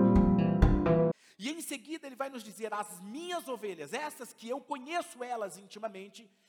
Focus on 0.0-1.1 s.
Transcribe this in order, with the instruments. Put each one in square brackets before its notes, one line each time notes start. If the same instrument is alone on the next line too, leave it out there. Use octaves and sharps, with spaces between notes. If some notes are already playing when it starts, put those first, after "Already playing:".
Already playing: [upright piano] A#2 G3 C4
[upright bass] F3
E3
D3
E3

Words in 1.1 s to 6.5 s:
E em seguida ele vai nos dizer: as minhas ovelhas, essas que eu conheço elas intimamente,